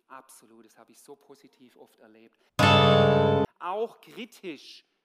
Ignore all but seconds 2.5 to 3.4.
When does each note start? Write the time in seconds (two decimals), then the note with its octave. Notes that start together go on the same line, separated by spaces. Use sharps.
2.59 G2 C#3 G#3 A4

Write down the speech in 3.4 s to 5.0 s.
Auch kritisch,